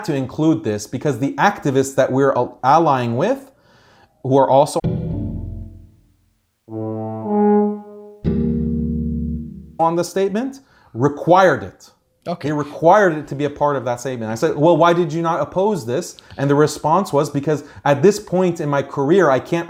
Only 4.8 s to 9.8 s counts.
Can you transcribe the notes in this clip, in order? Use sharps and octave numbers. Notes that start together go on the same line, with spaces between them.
D2 G2 B2 E3
F1 A2 D4
A2
G#3
D2 E3 G3 A#3